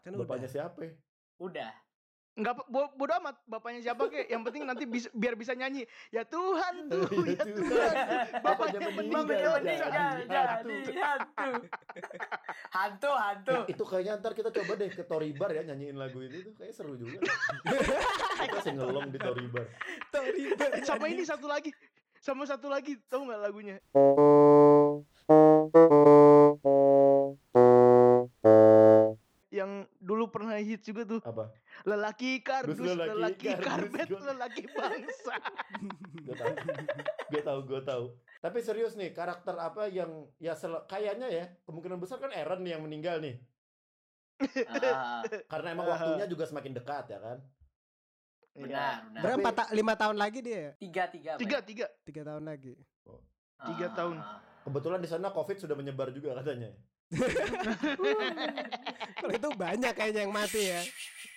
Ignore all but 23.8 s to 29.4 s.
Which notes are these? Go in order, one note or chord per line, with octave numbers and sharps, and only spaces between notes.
C#3
D3
D#3
E3
D3
D3
C#3
B2
A2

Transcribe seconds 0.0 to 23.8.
Kan Bapaknya udah. siapa? ya? udah. Enggak bo bodo amat bapaknya siapa kek. Yang penting nanti bisa, biar bisa nyanyi. Ya Tuhan tuh, Ya Tuhan. Bapaknya meninggal, meninggal. Meninggal jadi hantu. hantu. hantu, hantu. Nah, itu kayaknya ntar kita coba deh ke Toribar ya nyanyiin lagu itu tuh kayak seru juga. kita sengelong di Toribar. Sama ini satu lagi. Sama satu lagi, tahu nggak lagunya?